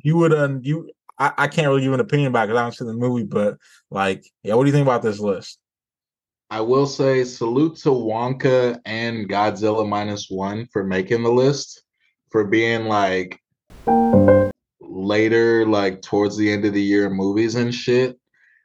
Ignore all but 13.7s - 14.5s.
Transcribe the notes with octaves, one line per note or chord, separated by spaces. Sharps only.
A#3 G5
G2 C5
C5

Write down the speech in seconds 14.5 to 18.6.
later, like towards the end of the year movies and shit.